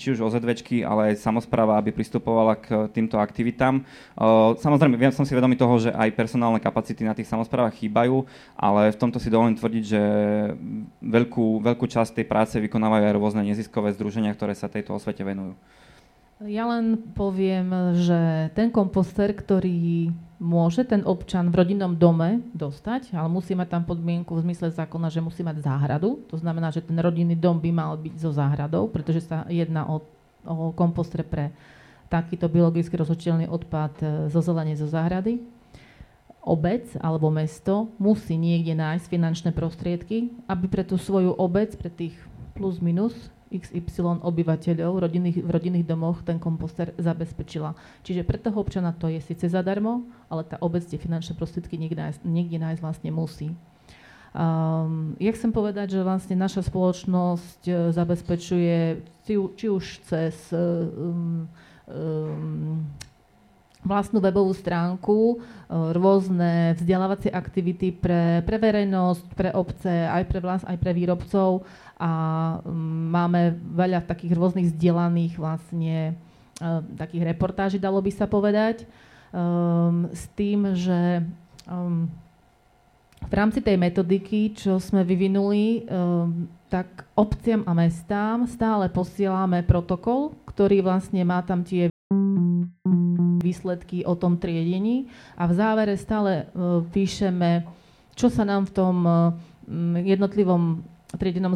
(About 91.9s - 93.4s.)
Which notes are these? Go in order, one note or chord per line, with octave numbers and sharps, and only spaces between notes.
G3
F3
F#3
F3
F3